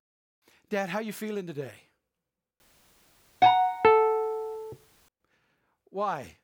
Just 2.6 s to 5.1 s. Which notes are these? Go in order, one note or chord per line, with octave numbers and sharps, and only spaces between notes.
F#5 G#5 A#5
A4